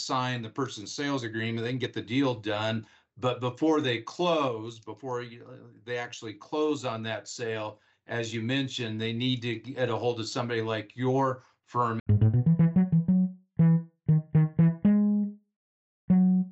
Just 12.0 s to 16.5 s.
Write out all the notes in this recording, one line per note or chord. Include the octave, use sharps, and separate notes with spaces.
G#2
A2
B2
E3
E3
F#3
E3
F#3
E3
D#3
D#3
E3
G#3
F#3